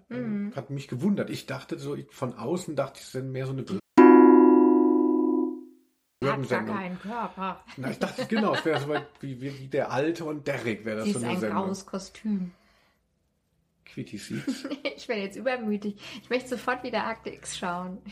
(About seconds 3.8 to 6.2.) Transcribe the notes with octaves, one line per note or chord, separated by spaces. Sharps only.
C4 D#4 F4 F#4 B5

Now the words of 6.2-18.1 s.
gar Behördensendung. keinen Körper. Na, ich dachte, genau, es wäre so weit wie, wie, wie der Alte und Derrick wäre das Sie so ist eine ein Sendung. graues Kostüm. Quitty Seeds. Ich werde jetzt übermütig. Ich möchte sofort wieder Akte X schauen.